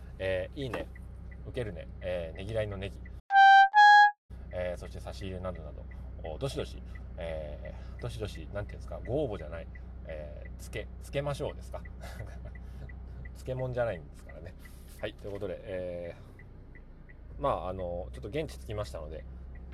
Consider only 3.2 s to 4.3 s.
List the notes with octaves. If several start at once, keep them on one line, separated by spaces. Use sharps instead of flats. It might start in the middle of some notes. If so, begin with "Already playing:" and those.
G5
G#5